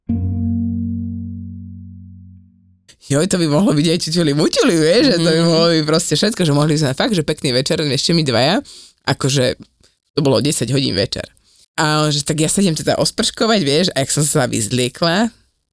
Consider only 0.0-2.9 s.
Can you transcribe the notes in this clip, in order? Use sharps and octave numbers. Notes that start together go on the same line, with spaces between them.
F#2 A#3